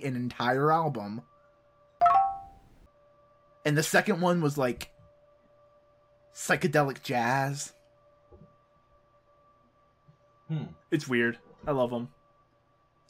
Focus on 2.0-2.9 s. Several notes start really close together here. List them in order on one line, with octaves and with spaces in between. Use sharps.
F5 E6 C#6 G5